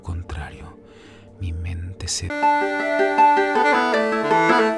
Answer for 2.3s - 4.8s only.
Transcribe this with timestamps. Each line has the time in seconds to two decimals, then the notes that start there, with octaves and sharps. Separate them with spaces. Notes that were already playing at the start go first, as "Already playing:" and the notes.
Already playing: D4
2.42 A5
2.61 G4
2.80 E5
2.99 G4
3.18 A5
3.37 G4
3.55 B3 A4
3.64 D4
3.72 B3 E4
3.93 A3 D5
4.12 E4
4.23 D3
4.31 E3 A4
4.49 B3 E4
4.59 A3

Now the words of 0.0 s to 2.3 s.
contrario. Mi mente se